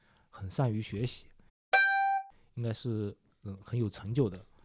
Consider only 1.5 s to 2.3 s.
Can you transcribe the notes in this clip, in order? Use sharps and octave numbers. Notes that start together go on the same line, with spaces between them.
G5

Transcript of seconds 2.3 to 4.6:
应该是嗯很有成就的。